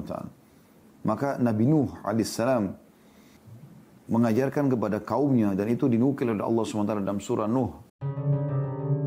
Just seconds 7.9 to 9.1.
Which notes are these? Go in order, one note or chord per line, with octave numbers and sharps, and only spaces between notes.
C#3
D3
C#3
C3
C#3
D3